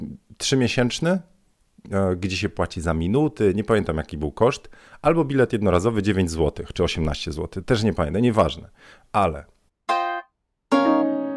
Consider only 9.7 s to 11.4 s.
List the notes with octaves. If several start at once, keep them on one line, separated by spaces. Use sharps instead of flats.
F4 C5 D#5 G5
C#4 A#4 C#5 F5
D#4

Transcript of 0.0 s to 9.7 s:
trzymiesięczny gdzie się płaci za minuty, nie pamiętam jaki był koszt, albo bilet jednorazowy 9 zł czy 18 zł, też nie pamiętam, nieważne, ale